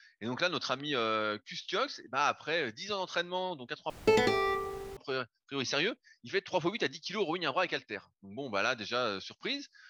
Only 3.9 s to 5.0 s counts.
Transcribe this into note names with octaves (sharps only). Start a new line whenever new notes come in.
A4
B3
G4